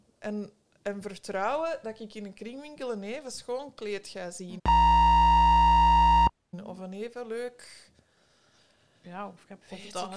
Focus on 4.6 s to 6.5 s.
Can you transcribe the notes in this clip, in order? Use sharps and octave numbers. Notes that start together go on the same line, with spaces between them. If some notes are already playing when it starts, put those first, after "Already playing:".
A#1 A#5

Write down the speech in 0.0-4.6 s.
En, en vertrouwen dat ik in een kringwinkel een even schoon kleed ga zien.